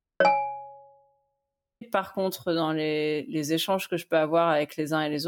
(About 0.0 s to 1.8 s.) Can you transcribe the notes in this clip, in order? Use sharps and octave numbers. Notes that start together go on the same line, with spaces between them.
C#5 G#5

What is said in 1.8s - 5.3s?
Par contre, dans les, les échanges que je peux avoir avec les uns et les